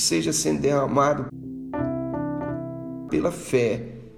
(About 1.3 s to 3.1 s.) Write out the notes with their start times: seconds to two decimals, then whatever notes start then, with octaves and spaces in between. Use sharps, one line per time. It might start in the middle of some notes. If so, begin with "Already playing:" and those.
Already playing: C2 E3
1.43 C3
1.73 D4
1.78 C2 E4
2.12 E3 D4
2.41 D4
2.48 C2 E4
2.83 C3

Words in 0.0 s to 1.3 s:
seja sendo derramado